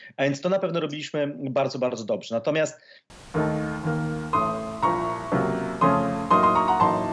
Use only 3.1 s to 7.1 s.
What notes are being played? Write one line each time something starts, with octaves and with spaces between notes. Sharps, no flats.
D#2 D#3 A3 D#4
D#2 D#3 A#3
A1 A2 A3 C6 D#6
C2 A#2 F3 A#5 C#6
C#2 C3 F#3 A#3
F2 C#3 A3 C#4 C6 D#6
A2 F#3 A#3 D#4 C6 D#6
C6 D#6
A#5 C#6
F#5 A#5
A1 A2 F#3 A#3 D#4 A5 C6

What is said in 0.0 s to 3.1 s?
A więc to na pewno robiliśmy bardzo, bardzo dobrze. Natomiast